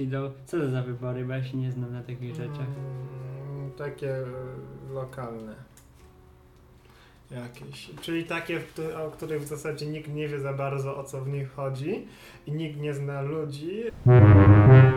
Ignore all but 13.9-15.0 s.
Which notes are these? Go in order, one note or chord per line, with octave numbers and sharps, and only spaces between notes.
B2
G#2
G2
G#2
C3